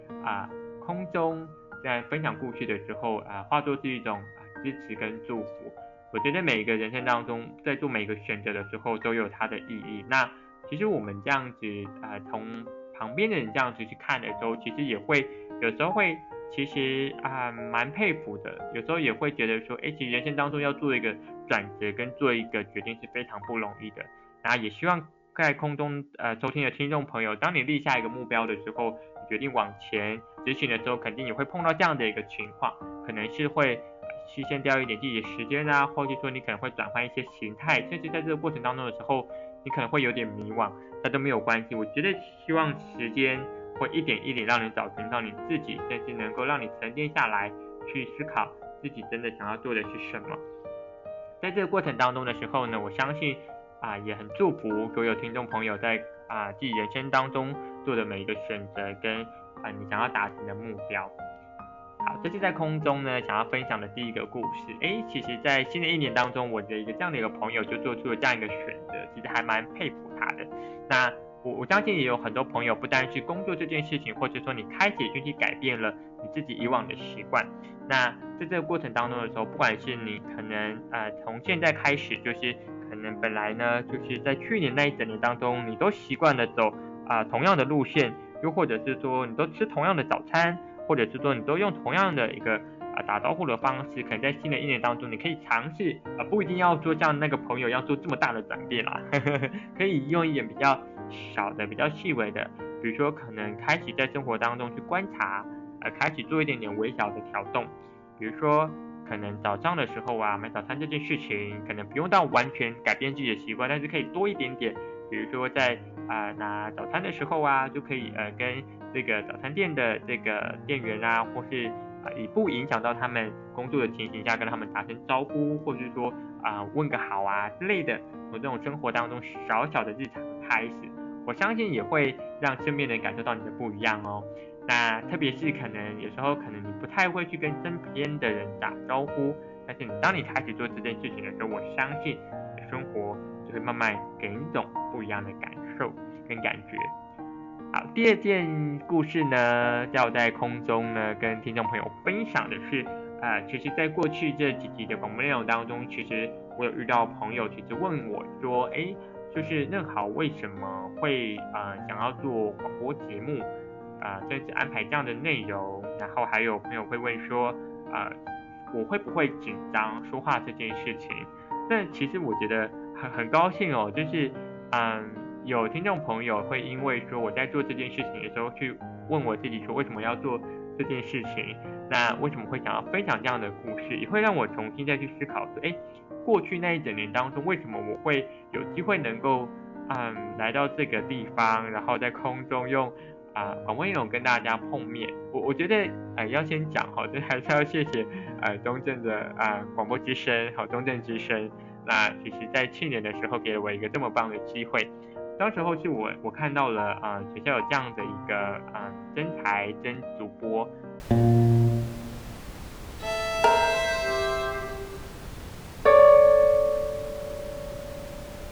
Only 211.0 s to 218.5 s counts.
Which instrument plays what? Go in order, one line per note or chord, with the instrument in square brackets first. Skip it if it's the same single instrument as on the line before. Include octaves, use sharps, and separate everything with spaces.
[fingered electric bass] A#2
[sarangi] A4 [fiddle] E5
[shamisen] A#4 [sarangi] C5
[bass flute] G4
[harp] A4 C#5 D5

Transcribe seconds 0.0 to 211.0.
啊空中在分享故事的时候啊化作是一种啊支持跟祝福。我觉得每一个人生当中，在做每一个选择的时候，都有它的意义。那其实我们这样子啊从。旁边的人这样子去看的时候，其实也会有时候会，其实啊蛮佩服的。有时候也会觉得说，哎，其实人生当中要做一个转折跟做一个决定是非常不容易的。那也希望在空中呃收听的听众朋友，当你立下一个目标的时候，你决定往前执行的时候，肯定也会碰到这样的一个情况，可能是会牺牲掉一点自己的时间啊，或者说你可能会转换一些形态，甚至在这个过程当中的时候。你可能会有点迷惘，但都没有关系。我觉得希望时间会一点一点让你找寻到你自己，甚至能够让你沉淀下来，去思考自己真的想要做的是什么。在这个过程当中的时候呢，我相信啊，也很祝福所有听众朋友在啊自己人生当中做的每一个选择跟啊你想要达成的目标。好，这是在空中呢，想要分享的第一个故事。诶，其实，在新的一年当中，我的一个这样的一个朋友就做出了这样一个选择，其实还蛮佩服他的。那我我相信也有很多朋友，不单是工作这件事情，或者说你开始就去改变了你自己以往的习惯。那在这个过程当中的时候，不管是你可能呃从现在开始，就是可能本来呢，就是在去年那一整年当中，你都习惯了走啊、同样的路线，又或者是说你都吃同样的早餐。或者是说你都用同样的一个啊打招呼的方式，可能在新的一年当中，你可以尝试啊，不一定要做像那个朋友要做这么大的转变啦，呵呵，可以用一点比较小的、比较细微的，比如说可能开始在生活当中去观察，呃，开始做一点点微小的调动，比如说可能早上的时候啊买早餐这件事情，可能不用到完全改变自己的习惯，但是可以多一点点，比如说在啊、拿早餐的时候啊，就可以呃跟。这个早餐店的这个店员啊，或是啊以不影响到他们工作的情形下跟他们打声招呼，或是说啊问个好啊之类的，从这种生活当中小小的日常开始，我相信也会让身边人感受到你的不一样哦。那特别是可能有时候可能你不太会去跟身边的人打招呼，但是你当你开始做这件事情的时候，我相信你的生活就会慢慢给你一种不一样的感受跟感觉。好，第二件故事呢，要在空中呢跟听众朋友分享的是，呃，其实，在过去这几集的广播内容当中，其实我有遇到朋友，其实问我说，哎，就是嫩豪为什么会呃想要做广播节目，啊、呃，甚至安排这样的内容，然后还有朋友会问说，呃，我会不会紧张说话这件事情？但其实我觉得很很高兴哦，就是嗯。有听众朋友会因为说我在做这件事情的时候，去问我自己说为什么要做这件事情，那为什么会想要分享这样的故事，也会让我重新再去思考说，哎，过去那一整年当中，为什么我会有机会能够嗯来到这个地方，然后在空中用啊广播内容跟大家碰面。我我觉得呃要先讲哈，这还是要谢谢呃中正的啊广播之声好中正之声，那其实在去年的时候给了我一个这么棒的机会。当时候是我我看到了啊、学校有这样的一个啊征才征主播